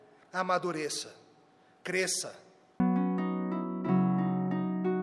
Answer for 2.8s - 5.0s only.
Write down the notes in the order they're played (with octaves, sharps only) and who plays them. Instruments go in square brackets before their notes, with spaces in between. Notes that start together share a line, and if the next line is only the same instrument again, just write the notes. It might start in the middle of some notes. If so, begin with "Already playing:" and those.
Already playing: [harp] F#3 B3
C#4
D#4
E4
C#3 F#3 E4
D#4
D#4
F#4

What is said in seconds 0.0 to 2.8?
amadureça, cresça